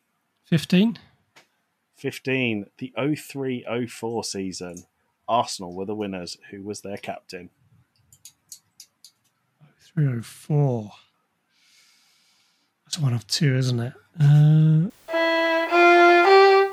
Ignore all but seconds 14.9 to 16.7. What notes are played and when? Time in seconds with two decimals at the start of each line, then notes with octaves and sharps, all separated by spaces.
15.11 E4
15.69 F4
16.28 G4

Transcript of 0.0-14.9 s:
15. 15. The 03 04 season. Arsenal were the winners. Who was their captain? 304. That's one of two, isn't it? Uh,